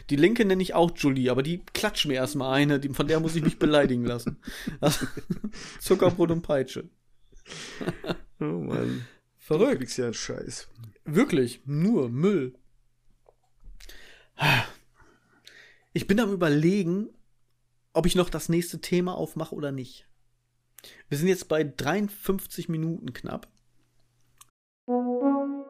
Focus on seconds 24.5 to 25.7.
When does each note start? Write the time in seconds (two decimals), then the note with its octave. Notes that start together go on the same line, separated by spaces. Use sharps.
24.89 B3
25.22 C#4